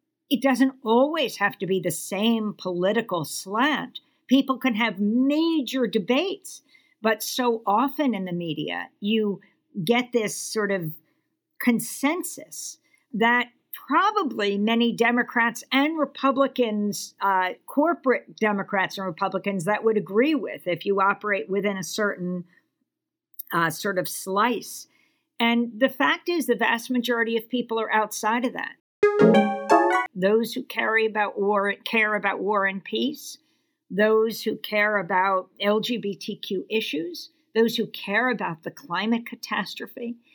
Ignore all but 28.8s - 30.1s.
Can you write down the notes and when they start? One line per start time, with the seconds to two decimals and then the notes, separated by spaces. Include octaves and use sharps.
29.03 G#4
29.19 F3 A3 C#4 G#4 A#4
29.33 G#3 C#5 G5
29.70 E4 F4 G#4 C#5 G#5 A5
29.90 F#5 B5 C#6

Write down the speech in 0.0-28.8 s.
It doesn't always have to be the same political slant. People can have major debates, but so often in the media, you get this sort of consensus that probably many Democrats and Republicans, uh, corporate Democrats and Republicans, that would agree with if you operate within a certain uh, sort of slice. And the fact is, the vast majority of people are outside of that.